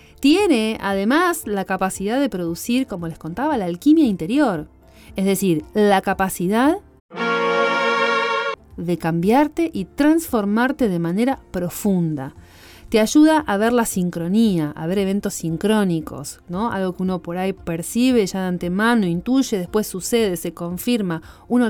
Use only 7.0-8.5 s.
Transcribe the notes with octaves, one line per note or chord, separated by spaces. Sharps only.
F3 A#3 C#4 A#4 C#5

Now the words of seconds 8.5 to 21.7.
de cambiarte y transformarte de manera profunda te ayuda a ver la sincronía, a ver eventos sincrónicos, ¿no? Algo que uno por ahí percibe ya de antemano, intuye, después sucede, se confirma, uno